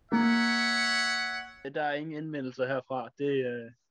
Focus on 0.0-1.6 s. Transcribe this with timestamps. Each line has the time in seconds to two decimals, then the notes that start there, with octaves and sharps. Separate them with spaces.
0.12 A#3 C#5 E5 F#5